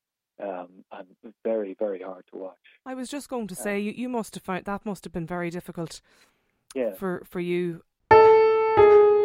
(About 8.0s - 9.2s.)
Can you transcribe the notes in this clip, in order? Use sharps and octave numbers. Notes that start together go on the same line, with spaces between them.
A4
G#4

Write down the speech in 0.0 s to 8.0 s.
um, and very, very hard to watch. I was just going to say, you, you must have found that must have been very difficult Yeah, for, for you,